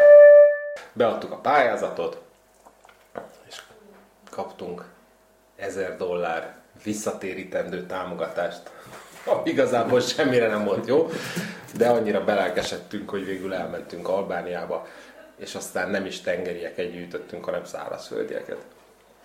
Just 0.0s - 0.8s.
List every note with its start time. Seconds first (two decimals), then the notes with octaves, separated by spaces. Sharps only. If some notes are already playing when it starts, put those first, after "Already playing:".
Already playing: D5